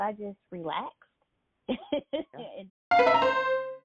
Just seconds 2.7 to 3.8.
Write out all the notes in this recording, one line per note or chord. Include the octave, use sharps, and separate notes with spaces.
F5
B4
E5
A#5
C5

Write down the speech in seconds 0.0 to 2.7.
I just relax and